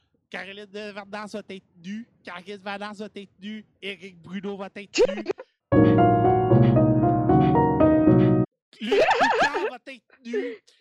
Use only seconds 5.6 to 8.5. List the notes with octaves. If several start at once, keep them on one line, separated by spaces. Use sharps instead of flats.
A#1 G#2 D#3 F#3 A#3 C#5
F4 F5
F#4 F#5
C2 A#2 G#3 C#5
D#4 D#5
F4 F5
D#2 C#3 F#3 F#4 F#5
A#4 A#5
D#4 D#5
C2 A#2 F#3